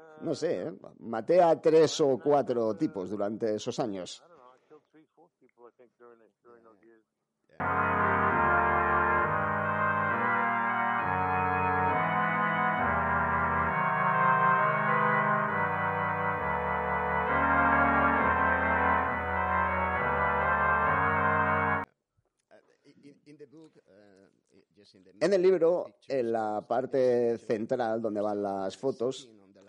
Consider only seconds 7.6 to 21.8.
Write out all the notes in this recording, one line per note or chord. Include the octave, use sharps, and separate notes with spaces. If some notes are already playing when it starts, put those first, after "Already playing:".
Already playing: F#2 C#3 F3 G#3 B3
G#4
G4
D#2 D3 G3 A#3 F4
G2 D#3 G#3
C5
A#2 G3 A#3 B4
F5
F#5
F#2 D3 F#3 G#5
G#5
G#2 E3 G#3 B3 F#5
E2 C3 E3 G3 A#3
C3 D#3 F#3 C#5
C5
C3 D#3 G#3 C#5
B4
G2 D#3 F#3 B4
D#2 D3 F#3
D#2 D3 G3 A#3 C#4 C5
C#5
E2 B2 F#3 A3 C4 C5
C5
B4
E2 B2 F#3 B4
C5
C#5
D#2 D3 G3 B4
C5
F#2 D#3 G#3 C#5
C5
C#5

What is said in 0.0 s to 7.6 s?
No sé, ¿eh? maté a tres o cuatro tipos durante esos años.